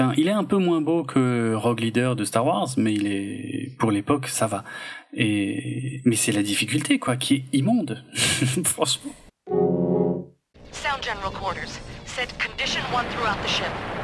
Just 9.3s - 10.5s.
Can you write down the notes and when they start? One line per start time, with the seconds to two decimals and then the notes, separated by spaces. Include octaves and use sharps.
9.48 F2 C#3 F#3 F#4 G#4
9.90 F#4 G#4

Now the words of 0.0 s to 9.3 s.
hein. Il est un peu moins beau que Rogue Leader de Star Wars, mais il est, pour l'époque, ça va. Et, mais c'est la difficulté, quoi, qui est immonde. Franchement.